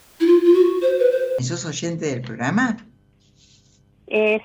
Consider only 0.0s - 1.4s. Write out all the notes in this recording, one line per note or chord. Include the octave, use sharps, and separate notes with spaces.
E4
F4
F4
F#4
C5
B4
C5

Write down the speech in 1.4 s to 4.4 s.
¿y sos oyente del programa? Eh,